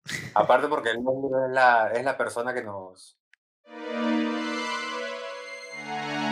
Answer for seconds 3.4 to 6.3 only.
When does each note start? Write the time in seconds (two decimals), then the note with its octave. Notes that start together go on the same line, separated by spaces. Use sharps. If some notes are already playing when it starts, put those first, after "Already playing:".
3.64 A#3 D#4 B4 D5
4.17 B5 C6 D6 E6 F#6 C7
4.77 B4 C#5 E5
5.19 C7
5.70 D3 A3 F#5 G#5 A#5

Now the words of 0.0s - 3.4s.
Aparte porque Leslie es la, es la persona que nos,